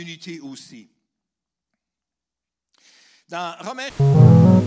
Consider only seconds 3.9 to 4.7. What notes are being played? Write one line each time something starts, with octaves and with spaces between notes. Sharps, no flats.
C#3
G#2 B2 D#3
E3
F#3